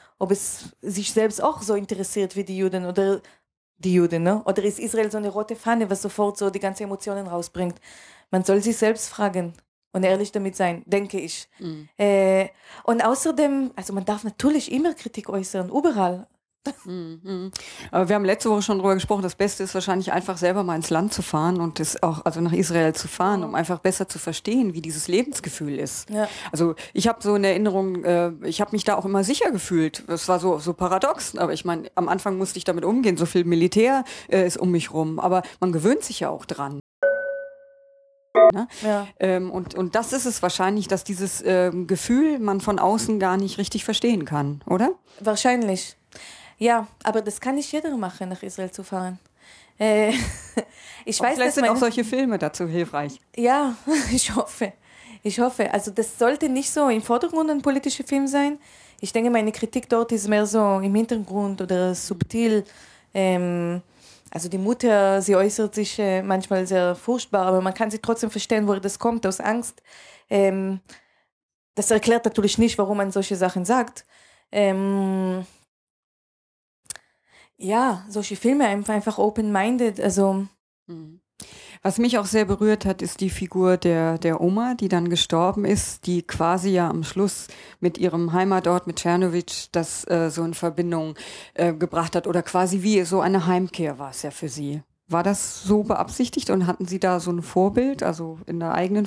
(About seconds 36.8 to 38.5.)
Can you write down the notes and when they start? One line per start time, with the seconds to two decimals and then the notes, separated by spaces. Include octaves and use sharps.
37.03 C#5
38.35 F#4 G4 A4 E5 F5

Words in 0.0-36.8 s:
ob es sich selbst auch so interessiert wie die Juden oder die Juden, ne? Oder ist Israel so eine rote Fahne, was sofort so die ganzen Emotionen rausbringt? Man soll sich selbst fragen und ehrlich damit sein, denke ich. Mhm. Äh, und außerdem, also man darf natürlich immer Kritik äußern, überall. Mhm. Aber wir haben letzte Woche schon darüber gesprochen, das Beste ist wahrscheinlich einfach selber mal ins Land zu fahren und das auch, also nach Israel zu fahren, um einfach besser zu verstehen, wie dieses Lebensgefühl ist. Ja. Also ich habe so eine Erinnerung, äh, ich habe mich da auch immer sicher gefühlt. Das war so, so paradox, aber ich meine, am Anfang musste ich damit umgehen, so viel Militär äh, ist um mich rum, aber man gewöhnt sich ja auch dran.